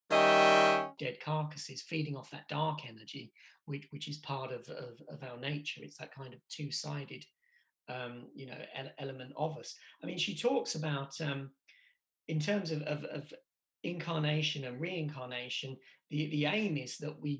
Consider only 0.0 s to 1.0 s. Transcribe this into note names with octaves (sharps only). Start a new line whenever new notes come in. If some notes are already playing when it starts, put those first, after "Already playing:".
D#3 G3 C#4 D#5 E5 G5